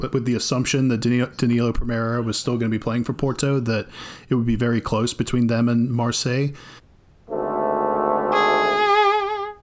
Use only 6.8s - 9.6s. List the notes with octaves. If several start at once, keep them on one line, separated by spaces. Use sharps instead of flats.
G#1 D2 A3
G#4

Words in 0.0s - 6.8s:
with the assumption that Danilo, Danilo Pereira was still going to be playing for Porto, that it would be very close between them and Marseille.